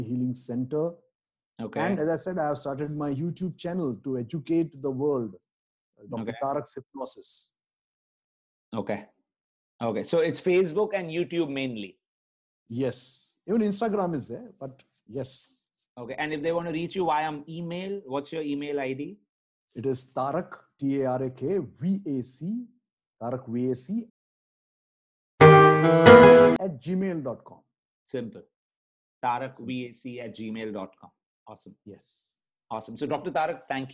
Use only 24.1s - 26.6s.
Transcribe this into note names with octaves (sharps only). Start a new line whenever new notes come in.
D#3 G4
E3
A#3 B3 B4
G#4